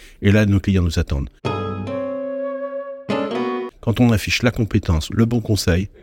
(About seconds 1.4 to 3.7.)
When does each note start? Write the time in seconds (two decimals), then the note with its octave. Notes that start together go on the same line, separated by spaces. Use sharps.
1.45 B1 G2 G#4 A4
1.87 C4 C#5
3.10 G#3 C#4 D4 A4
3.31 A#3 B3 F#4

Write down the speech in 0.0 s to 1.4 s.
Et là, nos clients nous attendent.